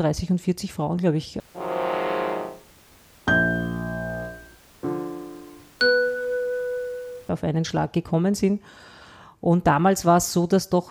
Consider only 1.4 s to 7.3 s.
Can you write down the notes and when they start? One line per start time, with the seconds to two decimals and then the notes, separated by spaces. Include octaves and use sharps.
1.57 G#2 C3 D#3 F3 F#3 G#3
3.27 A#1 G6
4.83 D3 F3
5.81 B3 B4 F#6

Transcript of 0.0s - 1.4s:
30 und 40 Frauen, glaube ich,